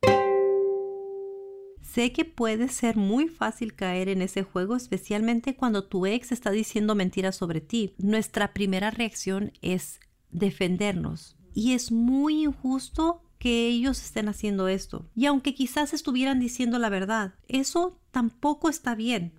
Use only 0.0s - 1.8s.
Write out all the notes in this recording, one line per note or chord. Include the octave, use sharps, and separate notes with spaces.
G4 C5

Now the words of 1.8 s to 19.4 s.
Sé que puede ser muy fácil caer en ese juego, especialmente cuando tu ex está diciendo mentiras sobre ti. Nuestra primera reacción es defendernos. Y es muy injusto que ellos estén haciendo esto. Y aunque quizás estuvieran diciendo la verdad, eso tampoco está bien.